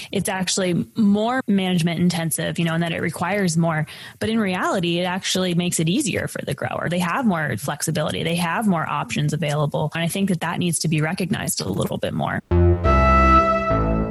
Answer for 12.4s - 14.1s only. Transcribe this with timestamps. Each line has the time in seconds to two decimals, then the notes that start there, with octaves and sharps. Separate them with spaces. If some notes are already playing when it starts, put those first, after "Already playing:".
12.51 F2
12.85 C2 E5
13.70 A1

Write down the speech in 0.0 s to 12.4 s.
it's actually more management intensive, you know, and that it requires more. But in reality, it actually makes it easier for the grower. They have more flexibility, they have more options available. And I think that that needs to be recognized a little bit more.